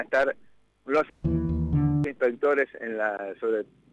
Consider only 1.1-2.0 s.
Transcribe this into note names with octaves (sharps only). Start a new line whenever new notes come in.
D#2 E3
D#2
D3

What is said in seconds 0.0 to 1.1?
estar los